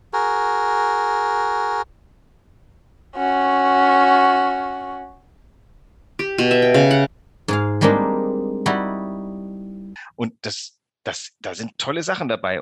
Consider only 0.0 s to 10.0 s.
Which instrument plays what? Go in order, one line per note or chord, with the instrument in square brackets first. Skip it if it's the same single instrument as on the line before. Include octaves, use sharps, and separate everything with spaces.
[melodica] F#4 G#4 A#4
[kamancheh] C#4 F#4
[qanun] G4
B2
E5
G5
C#3
F#5
[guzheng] G#2 G#4 F5
G3 G#3 A#3 C4 D4 D#4
G3 D#4 E4 F#4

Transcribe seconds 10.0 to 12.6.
Und das, das, da sind tolle Sachen dabei.